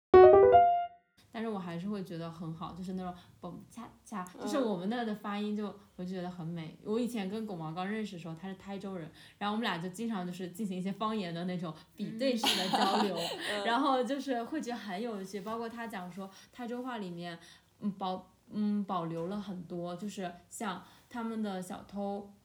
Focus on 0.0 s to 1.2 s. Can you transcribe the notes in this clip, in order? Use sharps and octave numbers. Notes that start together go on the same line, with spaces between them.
F#4
D#5
G4
B4
F5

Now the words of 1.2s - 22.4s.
但是我还。还是会觉得很好，就是那种嘣恰恰，就是我们那的发音就我就觉得很美。我以前跟龚毛刚认识的时候，他是台州人，然后我们俩就经常就是进行一些方言的那种比对式的交流，然后就是会觉得很有趣。包括他讲说台州话里面，嗯保嗯保留了很多，就是像他们的小偷